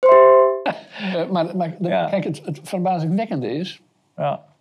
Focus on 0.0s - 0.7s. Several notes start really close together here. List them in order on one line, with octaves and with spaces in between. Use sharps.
C5 C6 E5 G4